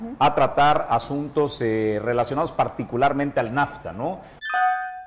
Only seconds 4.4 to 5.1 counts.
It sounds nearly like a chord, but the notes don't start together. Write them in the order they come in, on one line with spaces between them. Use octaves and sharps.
A6 G6 D#6 F#5